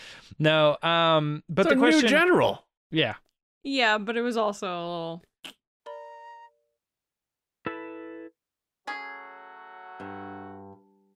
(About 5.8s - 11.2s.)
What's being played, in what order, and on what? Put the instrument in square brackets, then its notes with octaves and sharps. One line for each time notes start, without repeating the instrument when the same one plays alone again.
[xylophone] A#4 D5 B5 [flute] A#5
[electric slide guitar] E4 A4 B4
[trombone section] F#3 A3 F#4 [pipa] C#4 G#4
[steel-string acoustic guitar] G2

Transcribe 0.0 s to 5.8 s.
No. Um. But It's the a question. new general. yeah. yeah, but it was also a little.